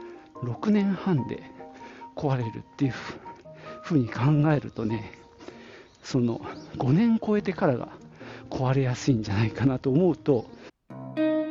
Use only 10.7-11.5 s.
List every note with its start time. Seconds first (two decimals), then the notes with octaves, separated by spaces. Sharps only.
10.90 C2
11.17 D#4